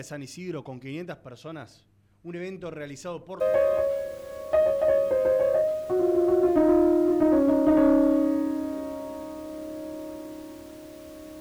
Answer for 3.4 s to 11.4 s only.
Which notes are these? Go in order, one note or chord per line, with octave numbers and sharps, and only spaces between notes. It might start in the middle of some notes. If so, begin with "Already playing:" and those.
Already playing: C5 D#5
C#5
C#5
D#5
C#5
D#5
C#5
C5
C5
C#5
D#5
F#4
F4
F4
F#4
F4
D#4
F4
F4
D#4
C#4
D#4
D#4
C#4